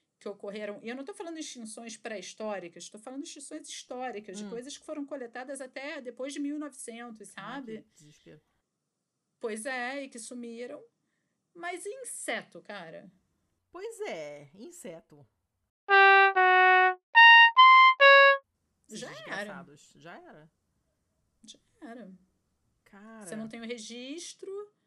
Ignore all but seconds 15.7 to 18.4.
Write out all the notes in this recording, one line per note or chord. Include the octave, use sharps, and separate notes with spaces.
G4
F#4
A#5
C6
C#5